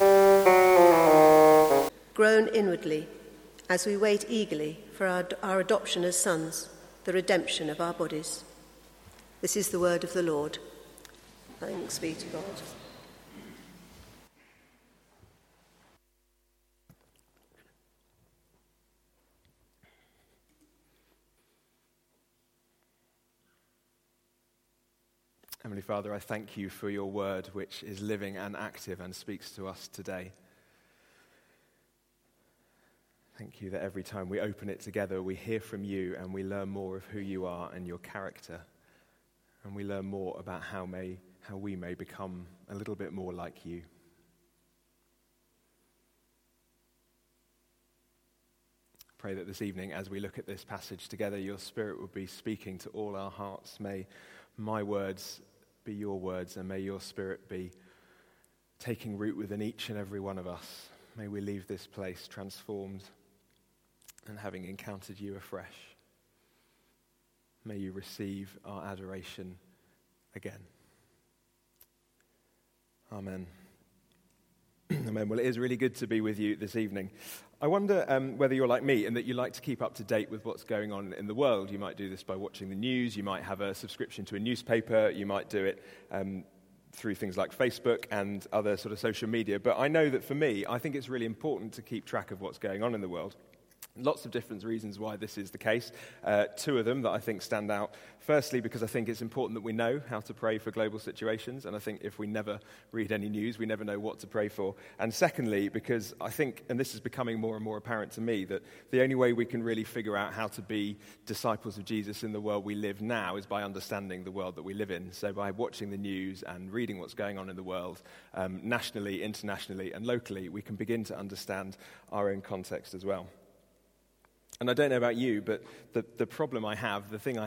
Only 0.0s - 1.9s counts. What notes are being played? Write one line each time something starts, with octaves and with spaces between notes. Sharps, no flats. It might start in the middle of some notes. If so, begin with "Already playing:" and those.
Already playing: G3
F#3
F3
E3
D#3
C#3